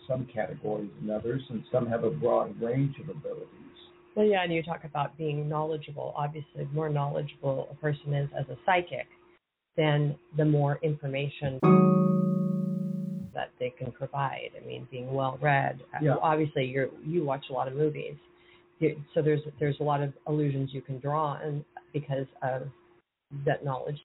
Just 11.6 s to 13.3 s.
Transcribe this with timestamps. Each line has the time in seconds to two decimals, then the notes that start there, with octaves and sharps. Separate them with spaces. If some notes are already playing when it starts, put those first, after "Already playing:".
11.62 D#3 F#3 G#3 C#5 C#6 D#6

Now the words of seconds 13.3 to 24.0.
that they can provide. I mean, being well read. Yeah. Obviously, you you watch a lot of movies, You- so there's there's a lot of illusions you can draw on because of that knowledge